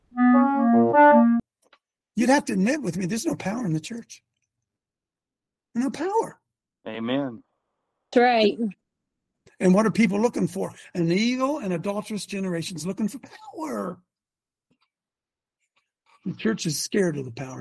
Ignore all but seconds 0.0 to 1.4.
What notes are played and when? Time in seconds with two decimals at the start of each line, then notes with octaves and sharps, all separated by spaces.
0.15 B3
0.34 C#4
0.54 A#3
0.73 A#2
0.92 D4
1.12 A#3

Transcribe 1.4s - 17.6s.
You'd have to admit with me, there's no power in the church. No power. Amen. That's right. And what are people looking for? An evil and adulterous generation's looking for power. The church is scared of the power.